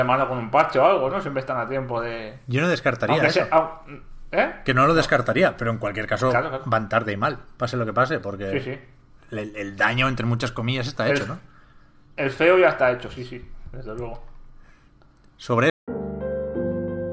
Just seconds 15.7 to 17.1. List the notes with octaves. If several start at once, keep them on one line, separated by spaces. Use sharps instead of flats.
D2 D3 G3 A#4
C5
G1 G2 F3 C5
C5
C5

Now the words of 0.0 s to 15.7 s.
mano con un parche o algo, ¿no? Siempre están a tiempo de... yo no descartaría Aunque eso. sea- ¿Eh? Que no lo descartaría, pero en cualquier caso Claro, claro. van tarde y mal, pase lo que pase, porque Sí, sí. El, el daño, entre muchas comillas, está El- hecho, ¿no? El feo ya está hecho, sí, sí, desde luego. Sobre